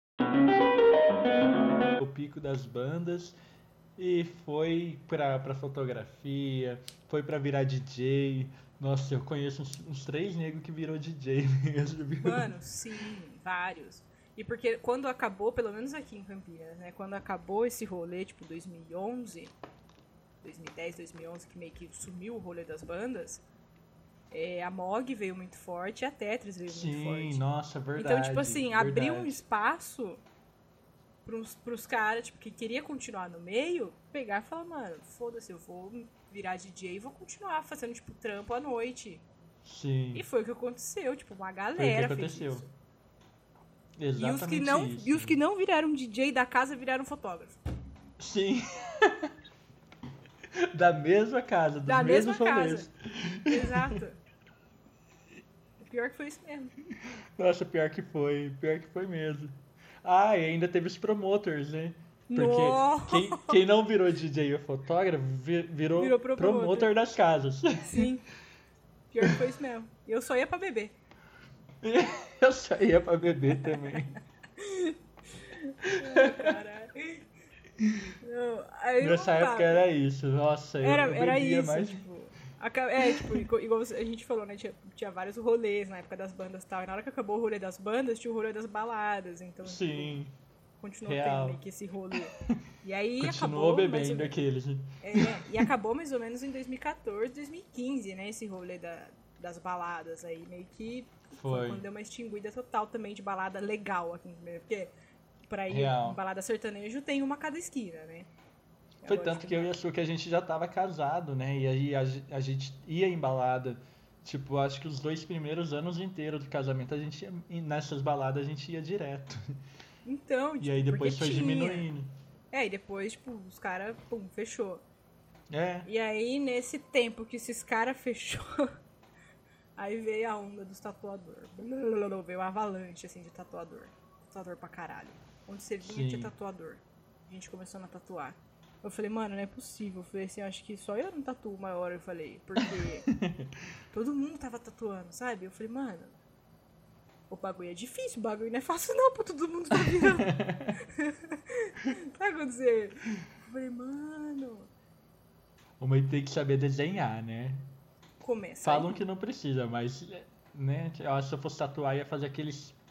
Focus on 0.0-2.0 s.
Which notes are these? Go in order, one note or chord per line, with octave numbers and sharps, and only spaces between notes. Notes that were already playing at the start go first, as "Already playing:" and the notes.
B2
C#3
G4
B4
A#4
D#5
G2
B3
C3
D2
D2
B3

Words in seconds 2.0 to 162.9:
O pico das bandas. E foi pra, pra fotografia, foi pra virar DJ. Nossa, eu conheço uns, uns três negros que virou DJ mesmo, viu? Mano, sim, vários. E porque quando acabou, pelo menos aqui em Campinas, né? Quando acabou esse rolê, tipo 2011, 2010, 2011, que meio que sumiu o rolê das bandas, é, a MOG veio muito forte e a Tetris veio muito Sim, forte. nossa, verdade. então, tipo assim, abriu um verdade. espaço pros, pros caras, tipo, que queria continuar no meio, pegar e falar, mano, foda-se, eu vou virar DJ e vou continuar fazendo, tipo, trampo à noite. Sim, E foi o que aconteceu, tipo, uma foi o que galera fez aconteceu. Isso. E Exatamente os, que não, isso. e os que não viraram DJ da casa viraram fotógrafo. Sim. da mesma casa, dos Da mesma mesmos rolês. casa. Exato. O pior que foi isso mesmo. Nossa, pior que foi, pior que foi mesmo. Ah, e ainda teve os promoters, né? Porque quem, quem não virou DJ ou fotógrafo vi- virou, Virou promotor. promotor das casas. Sim. Pior que foi isso mesmo. Eu só ia pra beber. Eu saía pra beber também. Caralho. Não, aí Nessa época tava. era isso. Nossa, eu, Era, eu era isso, mais. tipo. É, tipo, igual a gente falou, né? Tinha, tinha vários rolês na época das bandas e tal. E na hora que acabou o rolê das bandas, tinha o rolê das baladas. Então, tipo, Sim, continuou real. tendo meio que esse rolê. E aí continuou acabou. bebendo aqueles. né? É, e acabou mais ou menos em 2014, 2015, né? Esse rolê da, das baladas aí, meio que Foi. quando deu uma extinguida total também de balada legal aqui no Rio. Porque pra ir Real. em balada sertanejo tem uma cada esquina, né? Foi Agora, tanto que eu e a Su que a gente já tava casado, né? E aí a, a gente ia em balada. Tipo, acho que os dois primeiros anos inteiros do casamento a gente ia, e nessas baladas a gente ia direto. Então, E tipo, aí depois porque foi tinha. diminuindo. É, e depois, tipo, os caras, pum, fechou. É, E aí, nesse tempo que esses caras fechou, aí veio a onda dos tatuadores. Veio uma avalanche, assim, de tatuador. Tatuador pra caralho. Onde você vinha tinha tatuador. A gente começou a tatuar. Eu falei, mano, não é possível. Eu falei assim, acho que só eu não tatuo uma hora, eu falei. Porque todo mundo tava tatuando, sabe? Eu falei, mano, o bagulho é difícil, o bagulho não é fácil não, pra todo mundo tá virando. Sabe quando você... Eu falei, mano... uma tem que saber desenhar, né? Começa Falam aí. que não precisa, mas, né? Eu acho que se eu fosse tatuar ia fazer aqueles